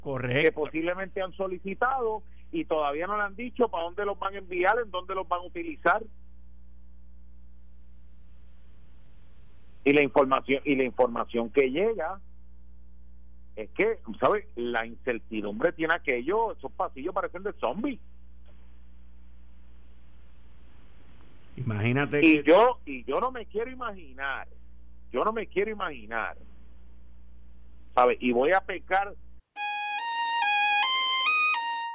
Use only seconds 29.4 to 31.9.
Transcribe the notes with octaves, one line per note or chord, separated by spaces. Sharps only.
G#5
A#5
G#5
C6
D#6
A#5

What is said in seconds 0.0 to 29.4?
Correcto. Que posiblemente han solicitado y todavía no le han dicho para dónde los van a enviar, en dónde los van a utilizar. Y la información y la información que llega es que, ¿sabes? La incertidumbre tiene aquello, esos pasillos parecen de zombies. Imagínate y yo y yo no me quiero imaginar, yo no me quiero imaginar, ¿sabes? Y voy a pecar